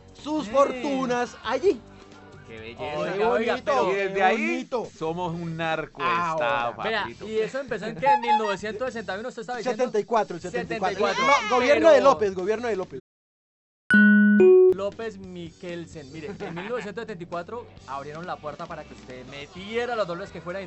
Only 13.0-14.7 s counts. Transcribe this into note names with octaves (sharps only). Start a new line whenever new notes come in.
G#3 F#6
F#4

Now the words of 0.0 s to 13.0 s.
sus Mm. fortunas allí. Qué belleza. oiga, bonito. pero- y desde ahí bonito. somos un narco Ahora. estado, Vea, papito. y eso empezó en que en 1961 usted estaba diciendo 74, el 74. 74. No, gobierno Pero- de López, gobierno de López.